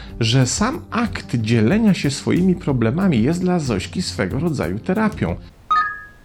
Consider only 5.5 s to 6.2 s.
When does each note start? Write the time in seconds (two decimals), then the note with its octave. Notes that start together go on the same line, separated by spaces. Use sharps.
5.71 D#6
5.76 A6
5.81 G#6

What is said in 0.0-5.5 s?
że sam akt dzielenia się swoimi problemami jest dla Zośki swego rodzaju terapią.